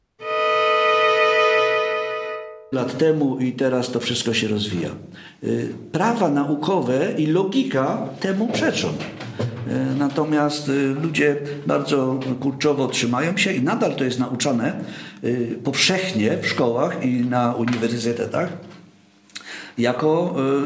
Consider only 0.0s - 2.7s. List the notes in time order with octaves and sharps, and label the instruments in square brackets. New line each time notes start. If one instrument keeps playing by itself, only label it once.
[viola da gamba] A4 B4 D#5